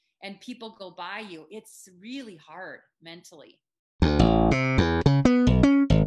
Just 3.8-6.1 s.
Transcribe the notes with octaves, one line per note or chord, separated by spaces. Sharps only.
D2
A1
C3
E2
C#3
B3
B1
C#4
G#1